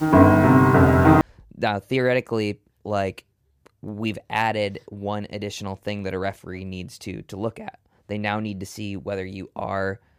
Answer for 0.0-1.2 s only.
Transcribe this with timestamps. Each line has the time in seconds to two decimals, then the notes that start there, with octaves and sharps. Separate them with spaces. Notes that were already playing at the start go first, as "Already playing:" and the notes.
Already playing: D#3
0.13 G1
0.44 C3
0.74 F2
1.05 D#3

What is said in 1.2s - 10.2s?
Now theoretically, like we've added one additional thing that a referee needs to to look at. They now need to see whether you are